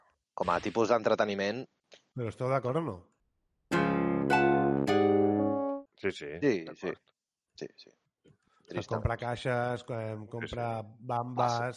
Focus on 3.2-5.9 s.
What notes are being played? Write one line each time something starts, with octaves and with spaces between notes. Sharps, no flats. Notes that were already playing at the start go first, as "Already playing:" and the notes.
C#2 G2 C#3 F3
F4 B4 F#5 A5
G#2 G4 G#4 D5 F#5
C#4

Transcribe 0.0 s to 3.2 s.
com a tipus d'entreteniment, Però esteu d'acord o no?